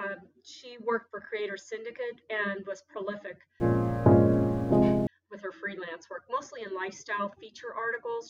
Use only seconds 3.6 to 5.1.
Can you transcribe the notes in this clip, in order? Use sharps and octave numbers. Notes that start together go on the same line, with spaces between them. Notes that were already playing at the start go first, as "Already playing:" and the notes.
Already playing: A#2 F3 G#3 C#4
A#2 F3 G#3 C#4
C3 F3 G#3